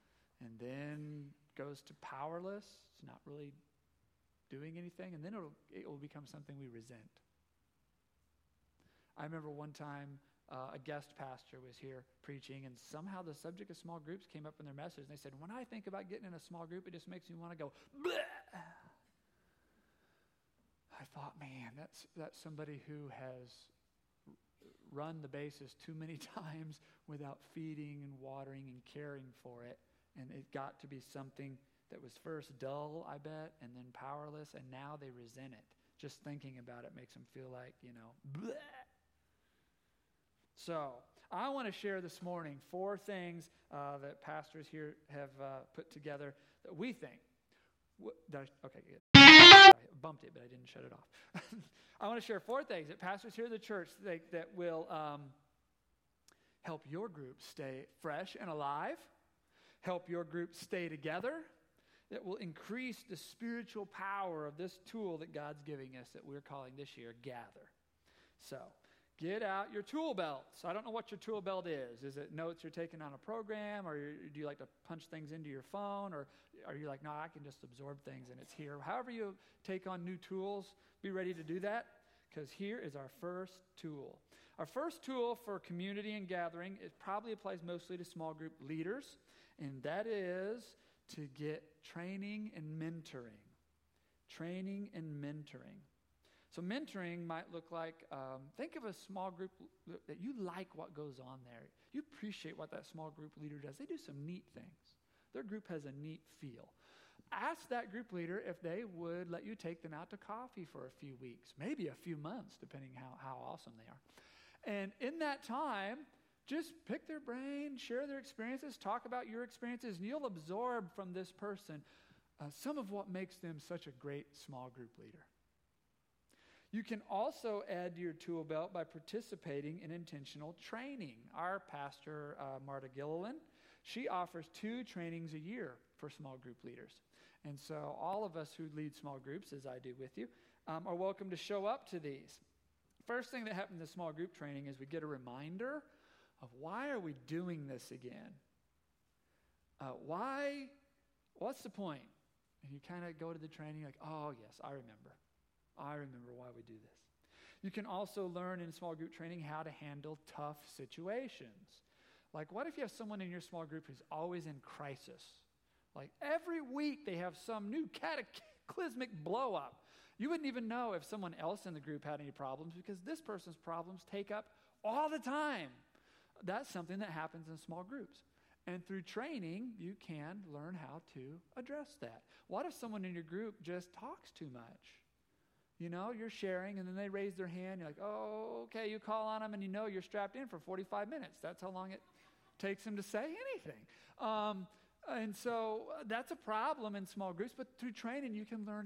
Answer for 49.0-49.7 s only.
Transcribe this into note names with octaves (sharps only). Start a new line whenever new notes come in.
C#4
D#4
F4
G4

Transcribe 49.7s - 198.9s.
I bumped it, but I didn't shut it off. I want to share four things that pastors here at the church think that will um, help your group stay fresh and alive, help your group stay together, that will increase the spiritual power of this tool that God's giving us that we're calling this year Gather. So, Get out your tool belts. I don't know what your tool belt is. Is it notes you're taking on a program, or do you like to punch things into your phone, or are you like, no, I can just absorb things and it's here? However, you take on new tools, be ready to do that, because here is our first tool. Our first tool for community and gathering, it probably applies mostly to small group leaders, and that is to get training and mentoring. Training and mentoring. So, mentoring might look like um, think of a small group that you like what goes on there. You appreciate what that small group leader does. They do some neat things, their group has a neat feel. Ask that group leader if they would let you take them out to coffee for a few weeks, maybe a few months, depending how, how awesome they are. And in that time, just pick their brain, share their experiences, talk about your experiences, and you'll absorb from this person uh, some of what makes them such a great small group leader. You can also add to your tool belt by participating in intentional training. Our pastor, uh, Marta Gilliland, She offers two trainings a year for small group leaders. And so, all of us who lead small groups, as I do with you, um, are welcome to show up to these. First thing that happened in small group training is we get a reminder of why are we doing this again? Uh, why? What's the point? And you kind of go to the training like, oh, yes, I remember. I remember why we do this. You can also learn in small group training how to handle tough situations. Like, what if you have someone in your small group who's always in crisis? Like, every week they have some new cataclysmic blow up. You wouldn't even know if someone else in the group had any problems because this person's problems take up all the time. That's something that happens in small groups. And through training, you can learn how to address that. What if someone in your group just talks too much? You know, you're sharing, and then they raise their hand. You're like, oh, okay, you call on them, and you know you're strapped in for 45 minutes. That's how long it takes them to say anything. Um, and so uh, that's a problem in small groups, but through training, you can learn